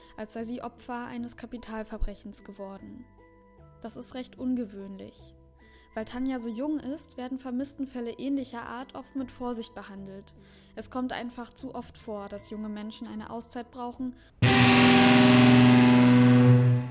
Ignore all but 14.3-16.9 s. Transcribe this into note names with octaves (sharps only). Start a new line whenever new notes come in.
B2 G4